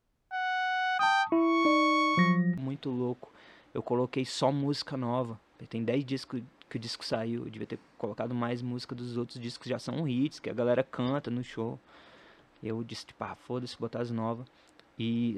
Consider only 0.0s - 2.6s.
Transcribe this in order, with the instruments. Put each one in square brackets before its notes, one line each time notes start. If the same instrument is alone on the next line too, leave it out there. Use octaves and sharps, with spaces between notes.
[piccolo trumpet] F#5
[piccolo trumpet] G5 [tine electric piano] A5 D#6
[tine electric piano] E4 [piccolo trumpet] C#6
[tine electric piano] D#4 D5
F3 F#3 A#6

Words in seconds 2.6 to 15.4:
muito louco. Eu coloquei só música nova. Tem 10 dias que, que o disco saiu, eu devia ter colocado mais música dos outros discos já são hits, que a galera canta no show. Eu disse, tipo, ah, foda-se, botar as novas. E